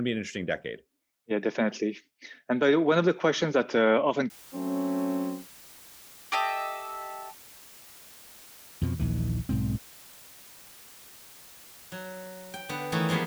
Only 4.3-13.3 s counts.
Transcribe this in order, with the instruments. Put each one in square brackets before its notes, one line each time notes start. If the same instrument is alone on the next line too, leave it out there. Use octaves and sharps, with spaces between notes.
[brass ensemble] F#3 A3 C4 C#4
[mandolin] G4 A4 D#5 E5
[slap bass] F2 B2 F3
A#1 D#2 E3
B1 G#2 C4
[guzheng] F#3
G5
D3 B3
D#3 E3 A3 C#4 D#4
F3 G#3 A#3 B3 G4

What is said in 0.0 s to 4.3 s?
to be an interesting decade. Yeah, definitely. And by one of the questions that uh, often